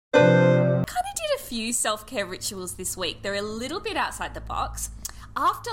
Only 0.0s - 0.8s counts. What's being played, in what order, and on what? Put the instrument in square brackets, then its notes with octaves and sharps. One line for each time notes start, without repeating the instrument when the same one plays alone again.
[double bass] C3 F3 [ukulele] D4 B4 [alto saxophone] C5 [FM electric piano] D5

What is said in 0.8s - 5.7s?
kind of did a few self care rituals this week. They're a little bit outside the box. After